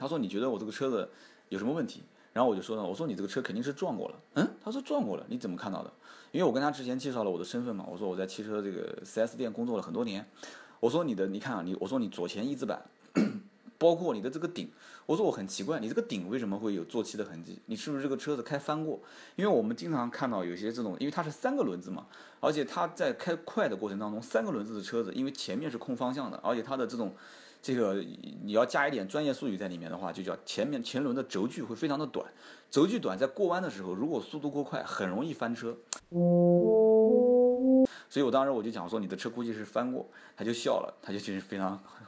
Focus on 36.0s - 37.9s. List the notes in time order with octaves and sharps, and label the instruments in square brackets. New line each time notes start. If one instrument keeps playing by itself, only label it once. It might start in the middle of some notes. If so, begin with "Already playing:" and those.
[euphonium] F3
A3
B3
C4